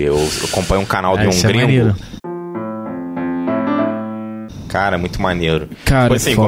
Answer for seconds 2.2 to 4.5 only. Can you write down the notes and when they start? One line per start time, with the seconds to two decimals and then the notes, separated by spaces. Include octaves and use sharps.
2.24 F3
2.55 A2
2.86 F2
3.17 F2
3.47 A2 E4
3.67 D4
3.78 A2 E4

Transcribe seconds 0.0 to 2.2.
Eu acompanho um canal Ah, de um é gringo. maneiro.